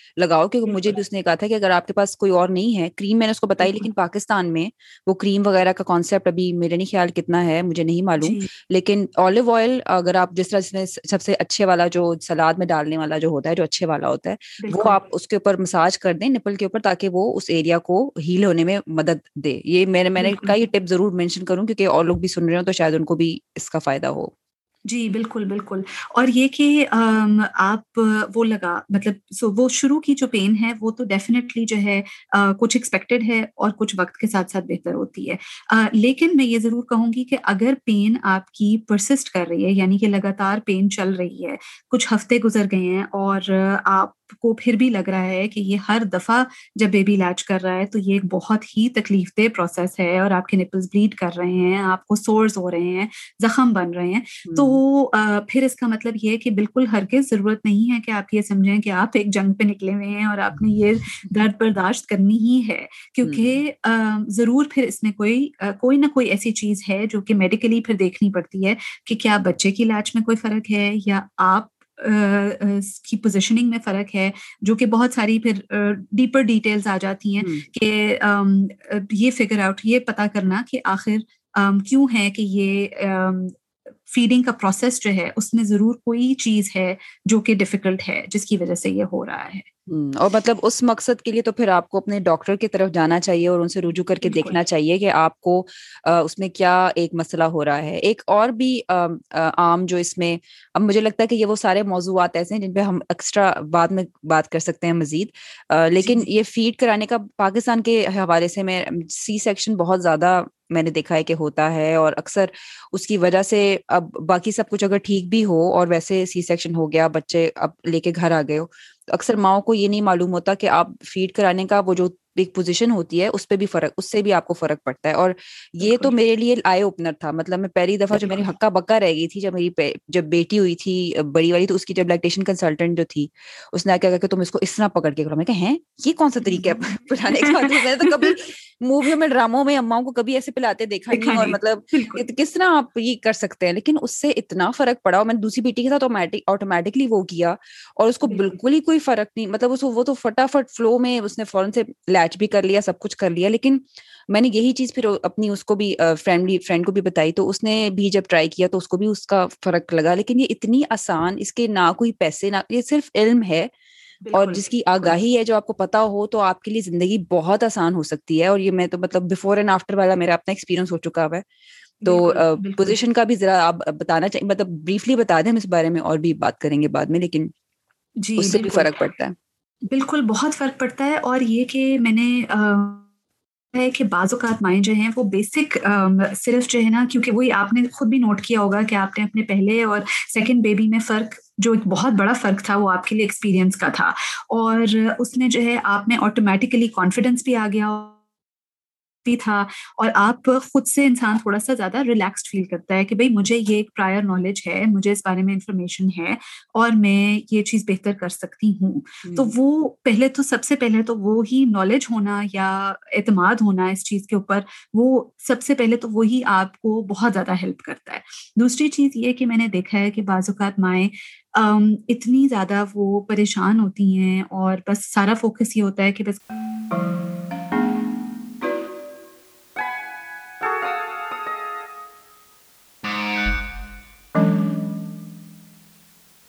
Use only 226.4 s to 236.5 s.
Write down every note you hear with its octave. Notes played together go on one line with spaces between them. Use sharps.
A3
D#3 F3 G3 E4
C#4 F5
A3 B3 D4 D#4 G#4
C4 D#4 E4 F#4 B4 D5
F#5 G#5 B5
F#4 G#4 A4 F#5
F5 F#5 D#6 E6
D#6
D#5
G#2 D6 D#6 C#7
D7
F#6 G6 C#7
F#1
E3 F#3 G#3 C#4 D4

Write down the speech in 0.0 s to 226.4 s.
لگاؤ کیونکہ مجھے بھی اس نے کہا تھا کہ اگر آپ کے پاس کوئی اور نہیں ہے کریم میں نے اس کو بتائی لیکن پاکستان میں وہ کریم وغیرہ کا کانسیپٹ ابھی میرے نہیں خیال کتنا ہے مجھے نہیں معلوم۔ جی۔ لیکن آلیو آئل اگر آپ جس طرح جس میں سب سے اچھے والا جو سلاد میں ڈالنے والا جو ہوتا ہے جو اچھے والا ہوتا ہے وہ آپ اس کے اوپر مساج کر دیں نپل کے اوپر تاکہ وہ اس ایریا کو ہیل ہونے میں مدد دے۔ یہ میں نے میں نے کہا یہ ٹپ ضرور مینشن کروں کیونکہ اور لوگ بھی سن رہے ہوں تو شاید ان کو بھی اس کا فائدہ ہو۔ جی بالکل بالکل۔ اور یہ کہ آپ وہ لگا مطلب سو وہ شروع کی جو پین ہے وہ تو ڈیفینیٹلی جو ہے کچھ ایکسپیکٹڈ ہے اور کچھ وقت کے ساتھ ساتھ بہتر ہوتی ہے۔ لیکن میں یہ ضرور کہوں گی کہ اگر پین آپ کی پرسسٹ کر رہی ہے یعنی کہ لگاتار پین چل رہی ہے کچھ ہفتے گزر گئے ہیں اور آپ کو پھر بھی لگ رہا ہے کہ یہ ہر دفعہ جب بیبی لاچ کر رہا ہے تو یہ ایک بہت ہی تکلیف دہ پروسیس ہے اور آپ کے نپلز بلیڈ کر رہے ہیں آپ کو سورز ہو رہے ہیں زخم بن رہے ہیں۔ تو پھر اس کا مطلب یہ ہے کہ بالکل ہرگز ضرورت نہیں ہے کہ آپ یہ سمجھیں کہ آپ ایک جنگ پہ نکلے ہوئے ہیں اور آپ نے یہ درد برداشت کرنی ہی ہے۔ کیونکہ ضرور پھر اس میں کوئی کوئی نہ کوئی ایسی چیز ہے جو کہ میڈیکلی پھر دیکھنی پڑتی ہے کہ کیا بچے کی لاچ میں کوئی فرق ہے یا آپ کی پوزیشننگ میں فرق ہے جو کہ بہت ساری پھر ڈیپر ڈیٹیلز آ جاتی ہیں کہ یہ فگر آؤٹ یہ پتا کرنا کہ آخر کیوں ہے کہ یہ فیڈنگ کا پروسیس جو ہے اس میں ضرور کوئی چیز ہے جو کہ ڈفیکلٹ ہے جس کی وجہ سے یہ ہو رہا ہے۔ اور مطلب اس مقصد کے لیے تو پھر آپ کو اپنے ڈاکٹر کی طرف جانا چاہیے اور ان سے رجوع کر کے دیکھنا چاہیے کہ آپ کو اس میں کیا ایک مسئلہ ہو رہا ہے۔ ایک اور بھی عام جو اس میں اب مجھے لگتا ہے کہ یہ وہ سارے موضوعات ایسے ہیں جن پہ ہم ایکسٹرا بعد میں بات کر سکتے ہیں مزید۔ لیکن جی، جی۔ یہ فیڈ کرانے کا پاکستان کے حوالے سے میں سی سیکشن بہت زیادہ میں نے دیکھا ہے کہ ہوتا ہے اور اکثر اس کی وجہ سے اب باقی سب کچھ اگر ٹھیک بھی ہو اور ویسے سی سیکشن ہو گیا بچے اب لے کے گھر آ گئے ہو تو اکثر ماؤں کو یہ نہیں معلوم ہوتا کہ آپ فیڈ کرانے کا وہ جو ایک پوزیشن ہوتی ہے اس پہ بھی فرق اس سے بھی آپ کو فرق پڑتا ہے۔ اور یہ تو میرے لیے آئی اوپنر تھا۔ مطلب میں پہلی دفعہ جو میری ہکا بکا رہ گئی تھی جب میری جب بیٹی ہوئی تھی بڑی والی تو اس کی جب لیکٹیشن کنسلٹنٹ جو تھی اس نے کیا کہ تم اس کو اس طرح پکڑ کے کرو۔ میں کہ ہیں؟ یہ کون سا طریقہ ہے پلانے کا؟ میں تو کبھی موویوں میں ڈراموں میں اماؤں کو کبھی ایسے پلاتے دیکھا نہیں اور مطلب کس طرح آپ یہ کر سکتے ہیں؟ لیکن اس سے اتنا فرق پڑا اور میں نے دوسری بیٹی کے ساتھ آٹومیٹکلی وہ کیا اور اس کو بالکل۔ ہی کوئی فرق نہیں۔ مطلب اس وہ تو فٹافٹ فلو میں اس نے فوراً سے لیچ بھی کر لیا سب کچھ کر لیا لیکن میں نے یہی چیز پھر اپنی اس کو بھی فرینڈلی فرینڈ کو بھی بتائی تو اس نے بھی جب ٹرائی کیا تو اس کو بھی اس کا فرق لگا لیکن یہ اتنی آسان اس کے نہ کوئی پیسے نہ یہ صرف علم ہے اور جس کی آگاہی ہے جو آپ کو پتا ہو تو آپ کے لیے زندگی بہت آسان ہو سکتی ہے اور یہ میں تو مطلب بفور اینڈ آفٹر والا میرا اپنا ایکسپیرینس ہو چکا ہوا ہے۔ تو پوزیشن کا بھی ذرا آپ بتانا چاہیے مطلب بریفلی بتا دیں ہم اس بارے میں اور بھی بات کریں گے بعد میں لیکن جی اس سے بھی فرق پڑتا ہے۔ بالکل بہت فرق پڑتا ہے اور یہ کہ میں نے ہے کہ بعض اوقات مائیں جو ہیں وہ بیسک صرف جو ہے نا، کیونکہ وہی آپ نے خود بھی نوٹ کیا ہوگا کہ آپ نے اپنے پہلے اور سیکنڈ بیبی میں فرق، جو ایک بہت بڑا فرق تھا، وہ آپ کے لیے ایکسپیرینس کا تھا اور اس میں جو ہے آپ میں آٹومیٹیکلی کانفیڈینس بھی آ گیا بھی تھا اور آپ خود سے انسان تھوڑا سا زیادہ ریلیکسڈ فیل کرتا ہے کہ بھائی مجھے یہ ایک پرائر نالج ہے مجھے اس بارے میں انفارمیشن ہے اور میں یہ چیز بہتر کر سکتی ہوں۔ تو وہ پہلے تو سب سے پہلے تو وہ ہی نالج ہونا یا اعتماد ہونا اس چیز کے اوپر وہ سب سے پہلے تو وہی آپ کو بہت زیادہ ہیلپ کرتا ہے۔ دوسری چیز یہ کہ میں نے دیکھا ہے کہ بعض اوقات مائیں اتنی زیادہ وہ پریشان ہوتی ہیں اور بس سارا فوکس یہ ہوتا ہے کہ بس